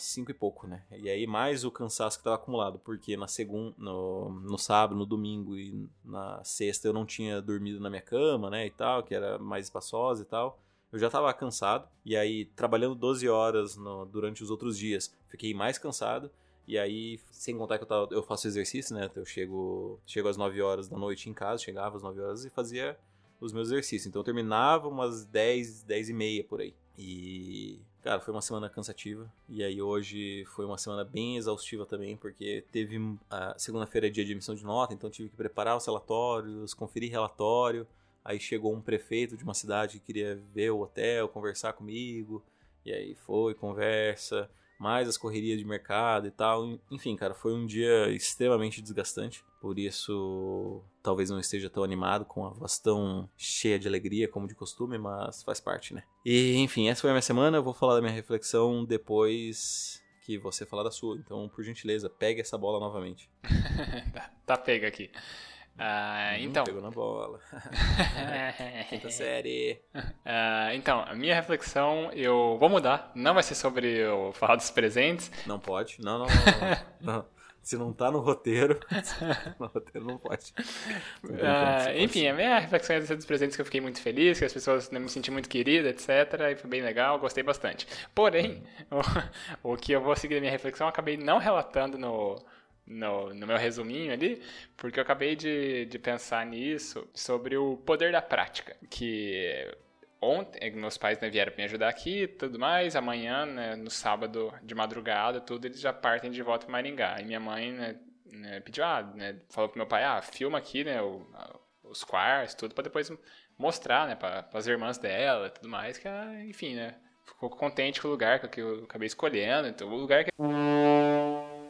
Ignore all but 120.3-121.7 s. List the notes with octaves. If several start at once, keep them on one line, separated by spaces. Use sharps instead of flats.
D3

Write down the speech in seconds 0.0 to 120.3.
5 e pouco, né? E aí mais o cansaço que estava acumulado, porque na segunda, no, no sábado, no domingo e na sexta eu não tinha dormido na minha cama, né, e tal, que era mais espaçosa e tal. Eu já estava cansado, e aí trabalhando 12 horas no, durante os outros dias, fiquei mais cansado. E aí, sem contar que eu, tava, eu faço exercício, né? Eu chego, chego às 9 horas da noite em casa, chegava às 9 horas e fazia os meus exercícios. Então eu terminava umas 10, 10 e meia por aí. E, cara, foi uma semana cansativa. E aí hoje foi uma semana bem exaustiva também, porque teve a segunda-feira é dia de emissão de nota, então tive que preparar os relatórios, conferir relatório. Aí chegou um prefeito de uma cidade que queria ver o hotel, conversar comigo. E aí foi, conversa mais as correrias de mercado e tal. Enfim, cara, foi um dia extremamente desgastante. Por isso, talvez não esteja tão animado, com a voz tão cheia de alegria como de costume, mas faz parte, né? E, enfim, essa foi a minha semana. Eu vou falar da minha reflexão depois que você falar da sua. Então, por gentileza, pegue essa bola novamente. tá, tá pega aqui. Ah, hum, então. Pegou na bola. Quinta série. Ah, então, a minha reflexão eu vou mudar. Não vai ser sobre o falar dos presentes. Não pode. Não, não, não. não. Se não tá no roteiro, no roteiro não pode. Ah, enfim, a minha reflexão é dos presentes que eu fiquei muito feliz, que as pessoas né, me senti muito querida, etc. E foi bem legal, gostei bastante. Porém, o, o que eu vou seguir a minha reflexão, eu acabei não relatando no, no, no meu resuminho ali, porque eu acabei de, de pensar nisso, sobre o poder da prática, que ontem meus pais né, vieram me ajudar aqui e tudo mais, amanhã, né, no sábado de madrugada, tudo, eles já partem de volta para Maringá. E minha mãe né, né, pediu, ah, né, falou pro meu pai, ah, filma aqui, né, o, os quartos, tudo, para depois mostrar, né, para as irmãs dela e tudo mais, que, enfim, né, ficou contente com o lugar que eu acabei escolhendo, então o lugar que